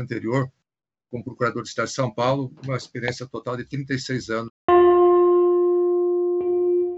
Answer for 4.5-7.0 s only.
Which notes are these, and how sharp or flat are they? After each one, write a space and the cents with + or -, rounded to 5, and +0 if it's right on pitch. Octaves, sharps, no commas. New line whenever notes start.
F4 +20
F4 +25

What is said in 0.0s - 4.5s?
anterior como procurador de Estado de São Paulo, uma experiência total de 36 anos